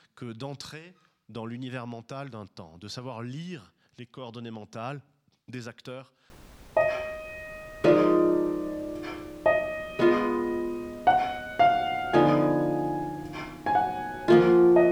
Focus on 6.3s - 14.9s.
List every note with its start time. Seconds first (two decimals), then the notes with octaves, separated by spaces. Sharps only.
6.77 D#5
7.84 F3 G#3 D#4 A#4 D5
9.46 D#5
9.99 G#3 B3 F4
11.07 F#5
11.59 F5
12.13 D3 F3 B3 D#4 G#5
13.66 G#5
13.75 F#5
14.28 F3 A#3 F4
14.76 D#5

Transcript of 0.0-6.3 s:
que d'entrer dans l'univers mental d'un temps, de savoir lire les coordonnées mentales des acteurs